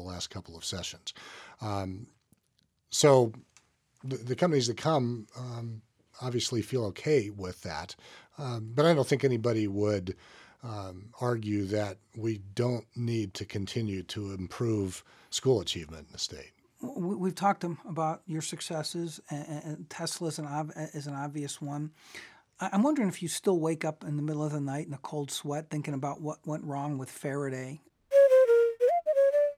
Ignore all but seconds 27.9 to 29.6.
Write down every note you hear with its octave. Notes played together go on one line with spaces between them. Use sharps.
C#5
C5
A#4
B4
F5
D#5
C#5
D5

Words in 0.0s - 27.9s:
last couple of sessions. Um, so, the, the, companies that come um, obviously feel okay with that, um, but I don't think anybody would. Um, argue that we don't need to continue to improve school achievement in the state we've talked about your successes, and Tesla is an, obvious one. I'm wondering if you still wake up in the middle of the night in a cold sweat thinking about what went wrong with Faraday.